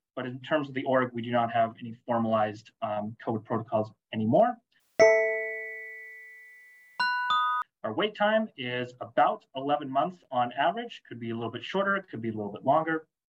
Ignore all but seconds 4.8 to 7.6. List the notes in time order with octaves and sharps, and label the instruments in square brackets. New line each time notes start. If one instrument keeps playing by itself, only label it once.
[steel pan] A4 E5 [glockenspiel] B6 C#7
[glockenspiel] B5 F#6
D#6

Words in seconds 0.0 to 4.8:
But in terms of the org, we do not have any formalized um, COVID protocols anymore.